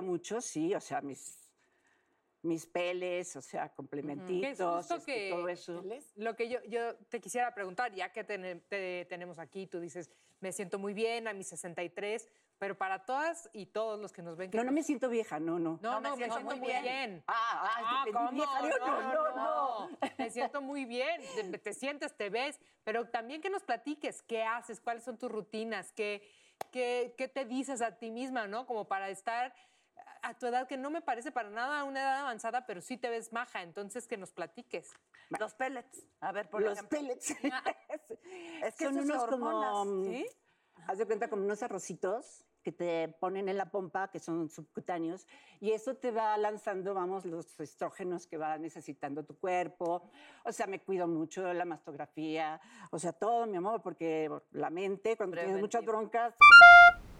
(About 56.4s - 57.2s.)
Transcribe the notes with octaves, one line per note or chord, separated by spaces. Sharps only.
D6
F6
F5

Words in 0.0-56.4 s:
mucho, sí, o sea, mis, mis peles, o sea, complementitos, este, que todo eso. lo que yo, yo te quisiera preguntar, ya que te, te tenemos aquí, tú dices, me siento muy bien a mis 63, pero para todas y todos los que nos ven... que No, no me siento vieja, no, no. No, No, me no, me siento siento muy bien. bien. Ah, ah, entendí ¿cómo? vieja. No, no, no. Me siento muy bien. Te, te sientes, te ves, pero también que nos platiques qué haces, cuáles son tus rutinas, qué, qué, qué te dices a ti misma, ¿no? Como para estar a tu edad, que no me parece para nada una edad avanzada, pero sí te ves maja. Entonces, que nos platiques. Los pellets. A ver, por Los ejemplo. pellets. Es que Son unos como, ¿sí? haz de cuenta como unos arrocitos que te ponen en la pompa, que son subcutáneos, y eso te va lanzando, vamos, los estrógenos que va necesitando tu cuerpo. O sea, me cuido mucho la mastografía, o sea, todo, mi amor, porque la mente, cuando tienes muchas broncas,